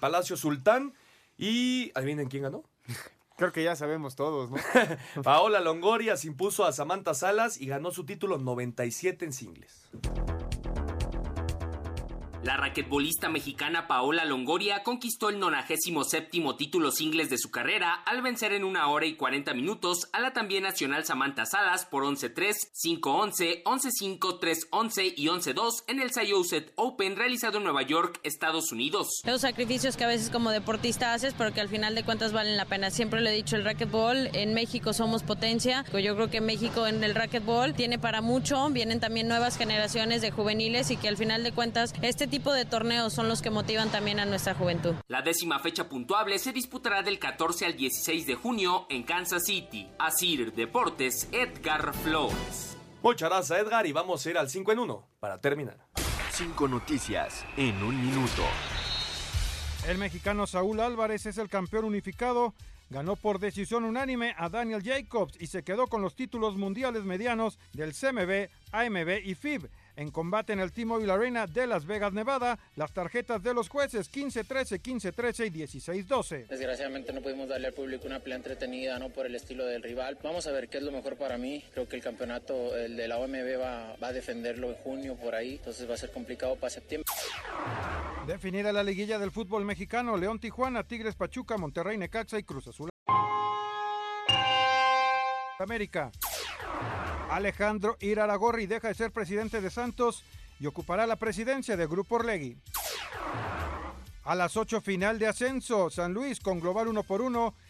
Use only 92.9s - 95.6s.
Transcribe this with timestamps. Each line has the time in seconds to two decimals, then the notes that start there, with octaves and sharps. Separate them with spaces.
93.09 G#4 C6
94.29 C5 G5 F7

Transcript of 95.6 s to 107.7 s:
América. Alejandro Iraragorri deja de ser presidente de Santos y ocupará la presidencia de Grupo Orlegui. A las 8 final de ascenso, San Luis con global 1 por 1